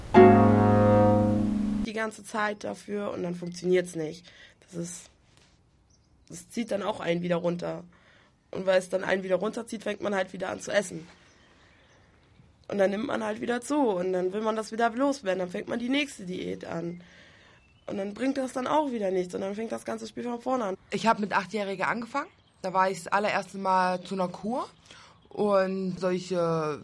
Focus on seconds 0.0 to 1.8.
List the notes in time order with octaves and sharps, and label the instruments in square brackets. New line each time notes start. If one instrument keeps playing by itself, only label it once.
[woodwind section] G#2 [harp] G#3 A#3 C#4 [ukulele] F#4 F5 A5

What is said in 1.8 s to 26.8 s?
die ganze Zeit dafür und dann funktioniert es nicht. Das ist, das zieht dann auch einen wieder runter. Und weil es dann einen wieder runterzieht, fängt man halt wieder an zu essen. Und dann nimmt man halt wieder zu und dann will man das wieder loswerden. Dann fängt man die nächste Diät an. Und dann bringt das dann auch wieder nichts und dann fängt das ganze Spiel von vorne an. Ich habe mit Achtjähriger angefangen. Da war ich das allererste Mal zu einer Kur. Und solche